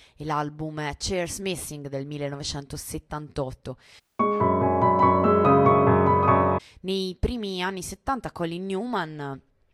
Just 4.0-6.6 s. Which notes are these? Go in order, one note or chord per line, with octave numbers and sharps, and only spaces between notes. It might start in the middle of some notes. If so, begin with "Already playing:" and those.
G#3 C#6
F#2 B5
F#2 G#5
F#2 B5
B5
F#2 C#6
G#3 E6
C#3 D#6
F#2 C#6
F#2
F#2 B5
D#6
F#2 C#6